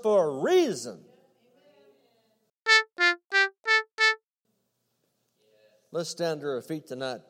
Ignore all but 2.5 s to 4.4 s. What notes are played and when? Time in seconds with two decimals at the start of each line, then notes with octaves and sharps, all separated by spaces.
2.68 A4
3.00 F4
3.33 G4
3.67 A4
3.99 A4